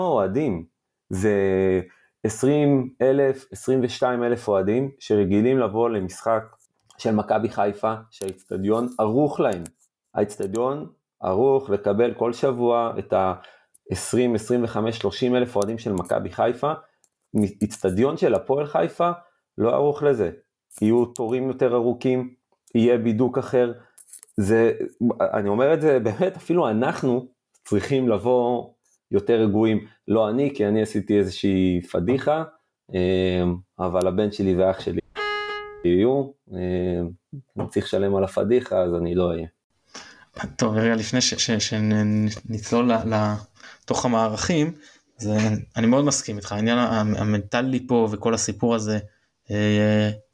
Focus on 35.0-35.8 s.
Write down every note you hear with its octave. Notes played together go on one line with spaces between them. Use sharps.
G#4